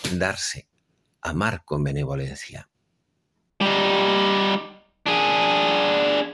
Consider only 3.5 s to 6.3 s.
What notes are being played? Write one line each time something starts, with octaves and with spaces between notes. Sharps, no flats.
G3 D#4
D4 G#4